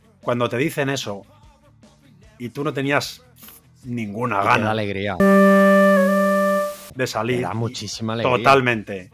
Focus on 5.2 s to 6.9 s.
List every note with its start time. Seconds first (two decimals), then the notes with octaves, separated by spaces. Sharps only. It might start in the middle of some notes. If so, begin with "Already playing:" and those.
Already playing: G3 D5
5.97 C#5
6.08 D5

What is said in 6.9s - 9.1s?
de salir. Te da muchísima alegría. Totalmente.